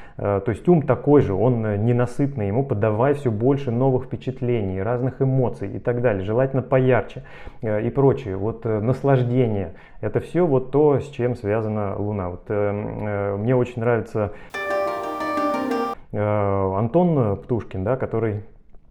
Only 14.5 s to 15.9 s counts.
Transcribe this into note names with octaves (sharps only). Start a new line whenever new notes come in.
G4 D5
F4 G4
F4 A#4
D#4 G4
D#4 D5
D4 G4
C4 A#4
A#3 G4